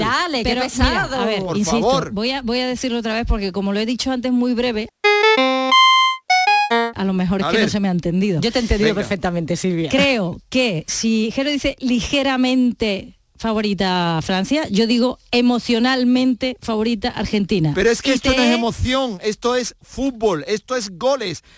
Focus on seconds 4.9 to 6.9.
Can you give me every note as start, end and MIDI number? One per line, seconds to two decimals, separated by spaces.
5.04 5.19 68
5.23 5.36 69
5.37 5.70 60
5.72 6.11 84
6.30 6.44 78
6.47 6.65 80
6.71 6.86 58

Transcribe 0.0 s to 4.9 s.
Dale, qué Pero pesado. mira, a ver, Por insisto, favor. voy a voy a decirlo otra vez porque como lo he dicho antes muy breve,